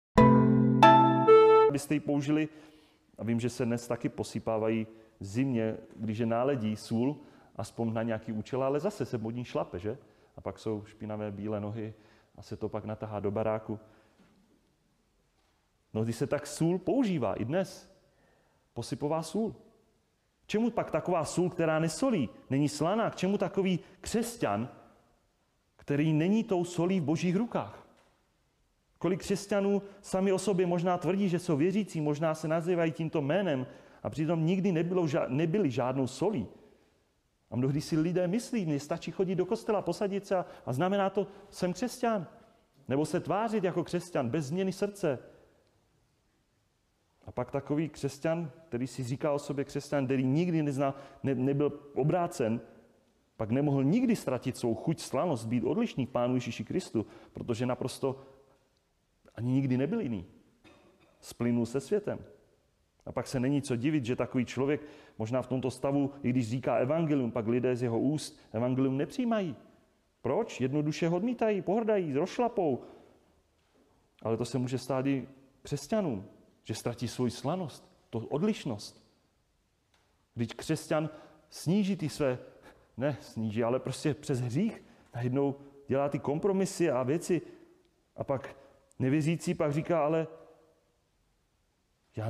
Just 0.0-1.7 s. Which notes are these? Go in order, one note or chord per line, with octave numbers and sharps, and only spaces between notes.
C3 A3 B4
E4 A5
A4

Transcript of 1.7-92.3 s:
byste ji použili, a vím, že se dnes taky posypávají zimě, když je náledí sůl, aspoň na nějaký účel, ale zase se pod ní šlape, že? A pak jsou špinavé bílé nohy a se to pak natahá do baráku. No, když se tak sůl používá i dnes, posypová sůl. Čemu pak taková sůl, která nesolí, není slaná? K čemu takový křesťan, který není tou solí v božích rukách? Kolik křesťanů sami o sobě možná tvrdí, že jsou věřící, možná se nazývají tímto jménem a přitom nikdy nebylo, nebyli žádnou solí. A mnohdy si lidé myslí, mně stačí chodit do kostela, posadit se a, a znamená to, jsem křesťan. Nebo se tvářit jako křesťan, bez změny srdce. A pak takový křesťan, který si říká o sobě křesťan, který nikdy nezná, ne, nebyl obrácen, pak nemohl nikdy ztratit svou chuť, slanost, být odlišný Pánu Ježíši Kristu, protože naprosto ani nikdy nebyl jiný. Splynul se světem. A pak se není co divit, že takový člověk možná v tomto stavu, i když říká evangelium, pak lidé z jeho úst evangelium nepřijímají. Proč? Jednoduše odmítají, pohrdají, rozšlapou. Ale to se může stát i křesťanům, že ztratí svoji slanost, to odlišnost. Když křesťan sníží ty své, ne sníží, ale prostě přes hřích najednou dělá ty kompromisy a věci a pak nevěřící pak říká, ale já